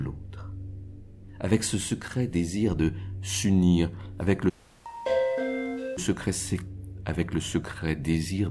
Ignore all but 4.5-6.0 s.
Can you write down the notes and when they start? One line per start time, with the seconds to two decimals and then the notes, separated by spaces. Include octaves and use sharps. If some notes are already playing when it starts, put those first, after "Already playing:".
4.86 A#5
5.06 C5 E5
5.37 C4 A#4 F5 G6
5.78 C5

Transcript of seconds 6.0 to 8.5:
secret avec le secret désir